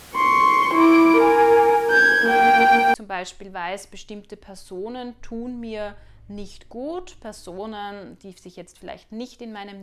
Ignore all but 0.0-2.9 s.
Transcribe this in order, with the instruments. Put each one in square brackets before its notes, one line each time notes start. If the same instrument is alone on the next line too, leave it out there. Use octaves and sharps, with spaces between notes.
[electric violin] C6 C#6
E4 D6
A#4 G#5
G6 G#6
A#3 G5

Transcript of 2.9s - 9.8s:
zum Beispiel weiß, bestimmte Personen tun mir nicht gut, Personen, die sich jetzt vielleicht nicht in meinem